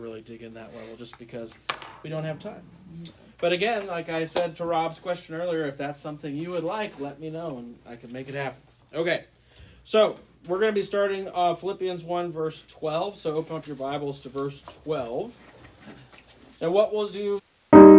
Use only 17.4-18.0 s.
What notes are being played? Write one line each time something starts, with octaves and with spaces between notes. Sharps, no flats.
G3 D#4